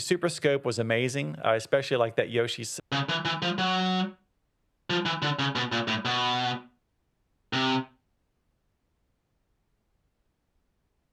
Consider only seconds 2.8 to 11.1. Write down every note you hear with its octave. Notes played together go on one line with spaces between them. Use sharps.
C#3
E3
E3
F3
F#3
F3
E3
D3
C#3
B2
A#2
A2
B2
C3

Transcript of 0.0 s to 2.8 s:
Super Scope was amazing. I especially like that Yoshi's.